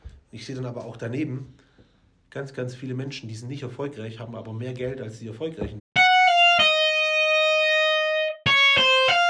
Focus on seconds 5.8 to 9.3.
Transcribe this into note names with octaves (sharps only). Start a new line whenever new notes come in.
F#5
F5
D#5
C#5
C5
F5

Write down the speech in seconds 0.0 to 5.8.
Ich sehe dann aber auch daneben ganz, ganz viele Menschen, die sind nicht erfolgreich, haben aber mehr Geld als die erfolgreichen